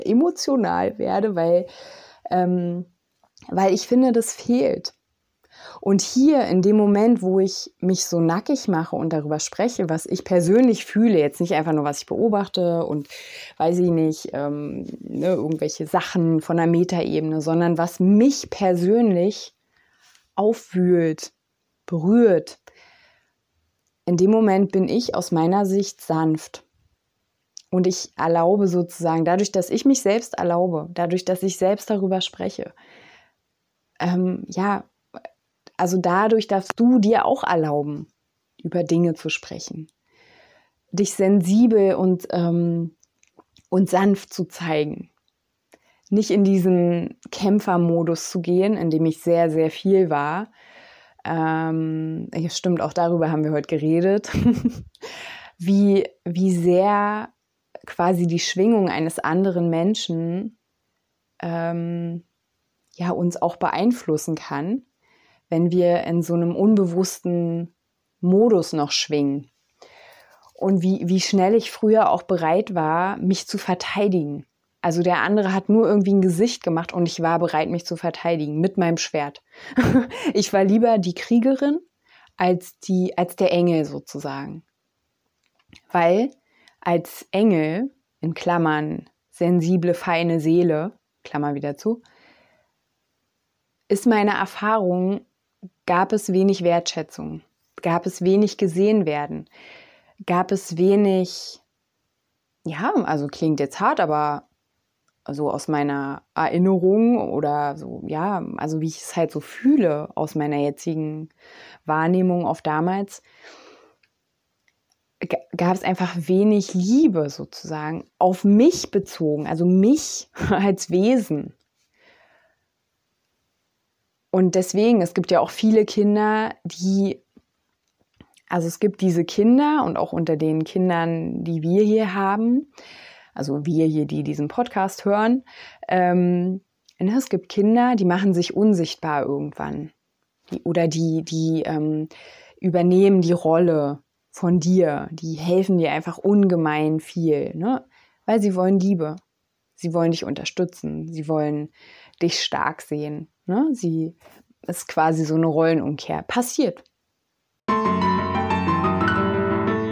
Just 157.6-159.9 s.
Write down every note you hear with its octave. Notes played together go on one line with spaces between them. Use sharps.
A3 C6
F#2 C6
F#3 B5
F#2
A3 G5
F#2 A5
E3 C6
F#2 D#6
A2 E6
F#6
G3 E6
G3
A2
A3